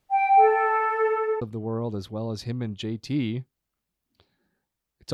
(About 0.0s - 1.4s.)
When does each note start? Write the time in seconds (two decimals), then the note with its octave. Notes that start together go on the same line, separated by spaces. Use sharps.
0.10 G5
0.37 A4